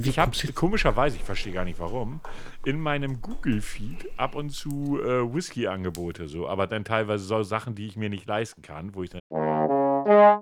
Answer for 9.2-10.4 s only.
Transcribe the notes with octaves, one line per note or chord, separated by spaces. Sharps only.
D#2
C#3
G#3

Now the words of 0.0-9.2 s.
ich, ich habe komischerweise, ich verstehe gar nicht warum, in meinem Google-Feed ab und zu äh, Whisky-Angebote so, aber dann teilweise so Sachen, die ich mir nicht leisten kann, wo ich dann